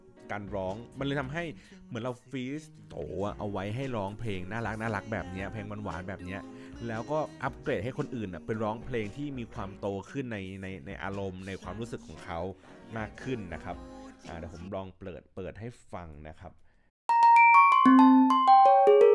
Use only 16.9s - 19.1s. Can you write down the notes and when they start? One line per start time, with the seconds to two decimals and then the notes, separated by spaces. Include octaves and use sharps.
17.09 A#5
17.23 A#5
17.36 D7
17.54 C#6
17.72 C6
17.86 C4
17.99 A5
18.30 C6
18.48 G5
18.66 C#5
18.87 G#4
19.01 A#4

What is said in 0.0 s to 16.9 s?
การร้อง มันเลยทำให้เหมือนเราฟีสโตเอาไว้ให้ร้องเพลงน่ารักน่ารักแบบนี้เพลงหวานๆแบบนี้แล้วก็อัปเกรดให้คนอื่นเป็นร้องเพลงที่มีความโตขึ้นในในในอารมณ์ในความรู้สึกของเขามากขึ้นนะครับเดี๋ยวผมลองเปิดเปิดให้ฟังนะครับ